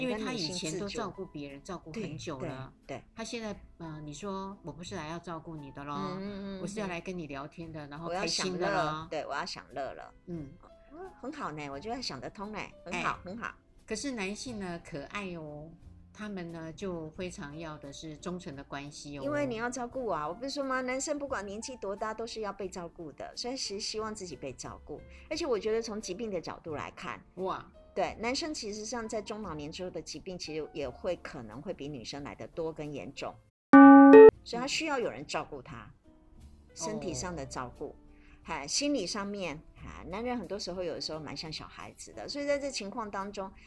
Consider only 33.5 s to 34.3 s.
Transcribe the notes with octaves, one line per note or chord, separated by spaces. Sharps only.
C#4
A4